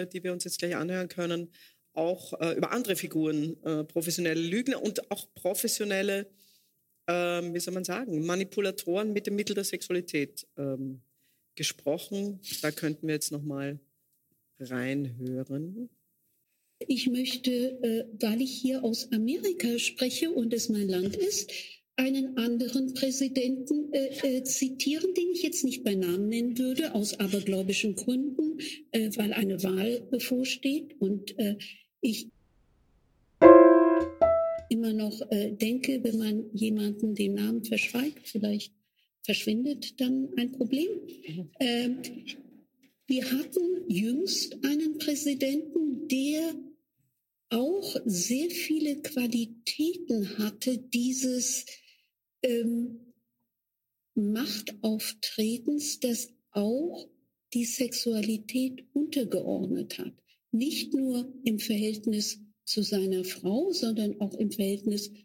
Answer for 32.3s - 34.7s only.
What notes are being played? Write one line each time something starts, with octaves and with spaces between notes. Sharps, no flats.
E4 F4 C5 C#5 C6
E5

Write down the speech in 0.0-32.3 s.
die wir uns jetzt gleich anhören können, auch äh, über andere Figuren, äh, professionelle Lügner und auch professionelle, äh, wie soll man sagen, Manipulatoren mit dem Mittel der Sexualität ähm, gesprochen. Da könnten wir jetzt nochmal reinhören. Ich möchte, äh, weil ich hier aus Amerika spreche und es mein Land ist, einen anderen Präsidenten äh, äh, zitieren, den ich jetzt nicht bei Namen nennen würde, aus abergläubischen Gründen, äh, weil eine Wahl bevorsteht und äh, ich